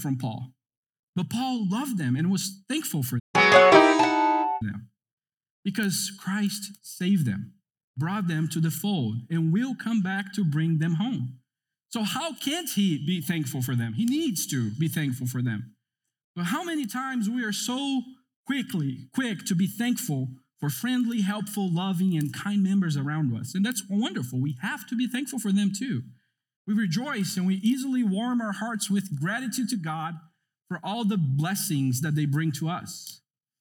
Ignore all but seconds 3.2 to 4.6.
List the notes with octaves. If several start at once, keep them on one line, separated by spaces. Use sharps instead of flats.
F#3 G#3 B3
G#4 C#5 F#5
D#4 E4 G4 A#4
F#5 A5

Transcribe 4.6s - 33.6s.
them because Christ saved them, brought them to the fold, and will come back to bring them home. So, how can't he be thankful for them? He needs to be thankful for them. But how many times we are so quickly, quick to be thankful for friendly, helpful, loving, and kind members around us. And that's wonderful. We have to be thankful for them too. We rejoice and we easily warm our hearts with gratitude to God for all the blessings that they bring to us.